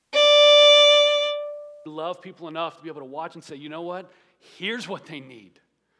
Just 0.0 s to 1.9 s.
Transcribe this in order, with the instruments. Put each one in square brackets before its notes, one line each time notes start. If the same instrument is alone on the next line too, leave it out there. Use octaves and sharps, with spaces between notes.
[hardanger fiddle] D5